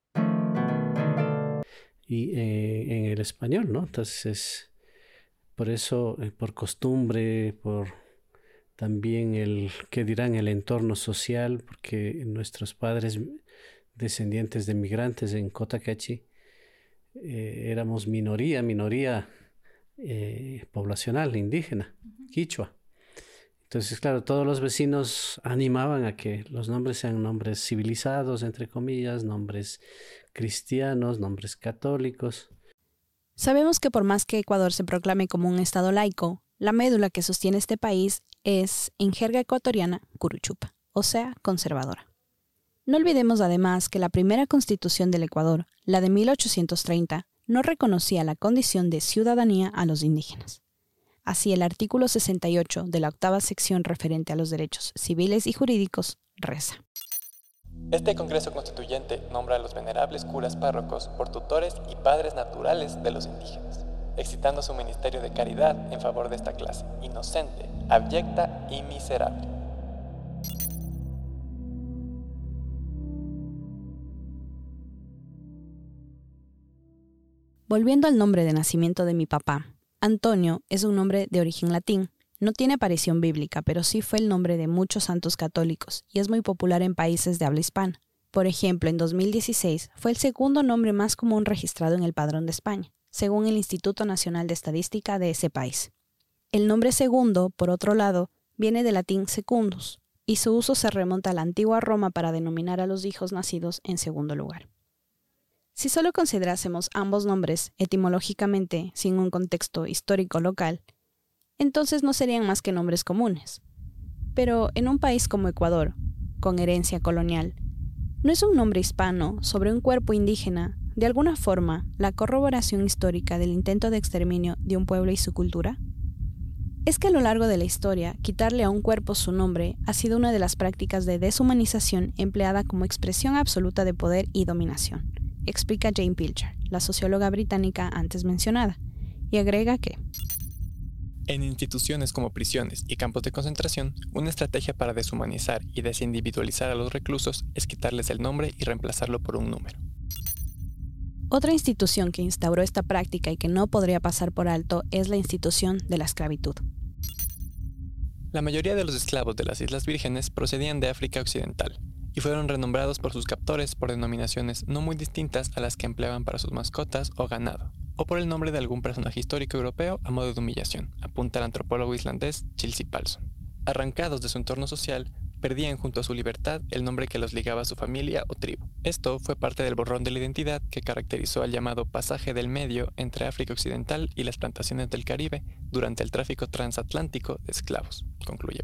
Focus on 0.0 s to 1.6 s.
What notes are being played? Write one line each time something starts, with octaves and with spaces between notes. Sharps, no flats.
D#3 F3 A3 C#4
B2 B4
D#3
D3 D#3 D#4
A4 D5 F5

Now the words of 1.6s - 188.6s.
y eh, en el español, ¿no? Entonces, por eso, eh, por costumbre, por también el que dirán el entorno social, porque nuestros padres descendientes de migrantes en Cotacachi eh, éramos minoría, minoría poblacional, indígena, quichua. Entonces, claro, todos los vecinos animaban a que los nombres sean nombres civilizados, entre comillas, nombres cristianos, nombres católicos. Sabemos que por más que Ecuador se proclame como un Estado laico, la médula que sostiene este país es, en jerga ecuatoriana, curuchupa, o sea, conservadora. No olvidemos además que la primera constitución del Ecuador, la de 1830, no reconocía la condición de ciudadanía a los indígenas. Así, el artículo 68 de la octava sección referente a los derechos civiles y jurídicos reza. Este Congreso Constituyente nombra a los venerables curas párrocos por tutores y padres naturales de los indígenas, excitando su ministerio de caridad en favor de esta clase, inocente, abyecta y miserable. Volviendo al nombre de nacimiento de mi papá, Antonio es un nombre de origen latín. No tiene aparición bíblica, pero sí fue el nombre de muchos santos católicos y es muy popular en países de habla hispana. Por ejemplo, en 2016 fue el segundo nombre más común registrado en el Padrón de España, según el Instituto Nacional de Estadística de ese país. El nombre segundo, por otro lado, viene del latín secundus, y su uso se remonta a la antigua Roma para denominar a los hijos nacidos en segundo lugar. Si solo considerásemos ambos nombres etimológicamente sin un contexto histórico local, entonces no serían más que nombres comunes. Pero en un país como Ecuador, con herencia colonial, ¿no es un nombre hispano sobre un cuerpo indígena, de alguna forma, la corroboración histórica del intento de exterminio de un pueblo y su cultura? Es que a lo largo de la historia, quitarle a un cuerpo su nombre ha sido una de las prácticas de deshumanización empleada como expresión absoluta de poder y dominación explica Jane Pilcher, la socióloga británica antes mencionada, y agrega que en instituciones como prisiones y campos de concentración, una estrategia para deshumanizar y desindividualizar a los reclusos es quitarles el nombre y reemplazarlo por un número. Otra institución que instauró esta práctica y que no podría pasar por alto es la institución de la esclavitud. La mayoría de los esclavos de las Islas Vírgenes procedían de África Occidental, y fueron renombrados por sus captores por denominaciones no muy distintas a las que empleaban para sus mascotas o ganado, o por el nombre de algún personaje histórico europeo a modo de humillación, apunta el antropólogo islandés Chilsi Palson. Arrancados de su entorno social, perdían junto a su libertad el nombre que los ligaba a su familia o tribu. Esto fue parte del borrón de la identidad que caracterizó al llamado pasaje del medio entre África Occidental y las plantaciones del Caribe durante el tráfico transatlántico de esclavos, concluye